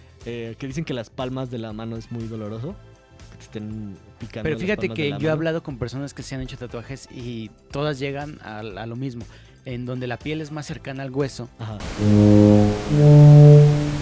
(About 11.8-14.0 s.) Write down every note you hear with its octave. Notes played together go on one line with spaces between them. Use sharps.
G#2
D3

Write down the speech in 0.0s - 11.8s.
eh, que dicen que las palmas de la mano es muy doloroso, que te estén picando. Pero fíjate que yo he hablado con personas que se han hecho tatuajes y todas llegan a, a lo mismo. En donde la piel es más cercana al hueso, Ajá.